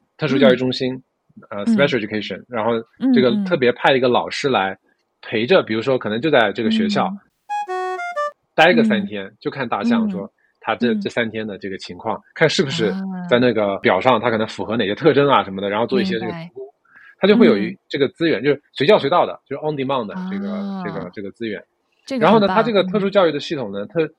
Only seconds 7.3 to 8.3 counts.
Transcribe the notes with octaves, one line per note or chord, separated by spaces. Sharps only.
G#5
F#4
F5
D5